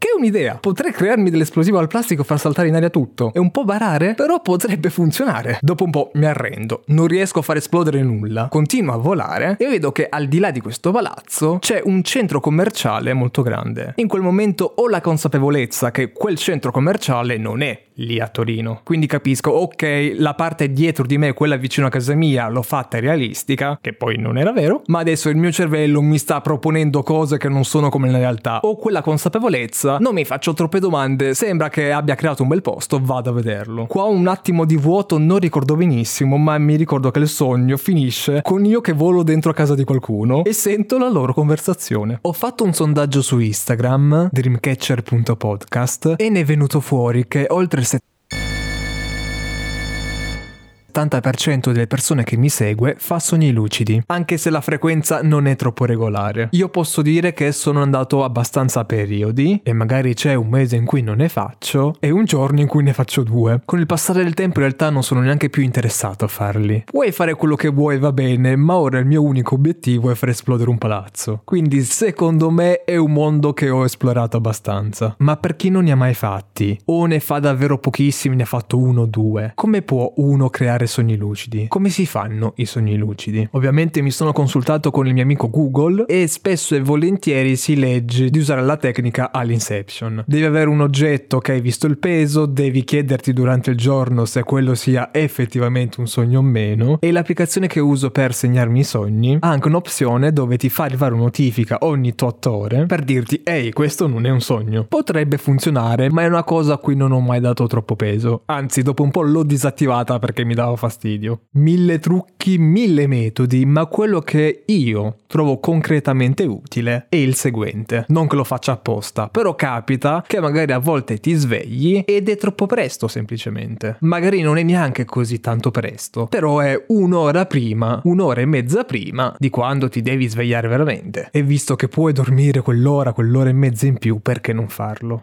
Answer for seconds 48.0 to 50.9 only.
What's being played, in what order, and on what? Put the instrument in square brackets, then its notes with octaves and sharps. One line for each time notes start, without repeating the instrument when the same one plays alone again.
[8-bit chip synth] G#1 A6 C#7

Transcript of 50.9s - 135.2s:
70% delle persone che mi segue fa sogni lucidi, anche se la frequenza non è troppo regolare. Io posso dire che sono andato abbastanza a periodi, e magari c'è un mese in cui non ne faccio, e un giorno in cui ne faccio due. Con il passare del tempo in realtà non sono neanche più interessato a farli. Puoi fare quello che vuoi, va bene, ma ora il mio unico obiettivo è far esplodere un palazzo. Quindi secondo me è un mondo che ho esplorato abbastanza. Ma per chi non ne ha mai fatti, o ne fa davvero pochissimi, ne ha fatto uno o due, come può uno creare sogni lucidi? Come si fanno i sogni lucidi? Ovviamente mi sono consultato con il mio amico Google e spesso e volentieri si legge di usare la tecnica all'inception. Devi avere un oggetto che hai visto il peso, devi chiederti durante il giorno se quello sia effettivamente un sogno o meno e l'applicazione che uso per segnarmi i sogni ha anche un'opzione dove ti fa arrivare una notifica ogni 8 ore per dirti ehi questo non è un sogno. Potrebbe funzionare ma è una cosa a cui non ho mai dato troppo peso. Anzi dopo un po' l'ho disattivata perché mi dava fastidio. Mille trucchi, mille metodi ma quello che io trovo concretamente utile è il seguente. Non che lo faccia apposta però capita che magari a volte ti svegli ed è troppo presto semplicemente. Magari non è neanche così tanto presto, però è un'ora prima, un'ora e mezza prima di quando ti devi svegliare veramente. E visto che puoi dormire quell'ora, quell'ora e mezza in più, perché non farlo?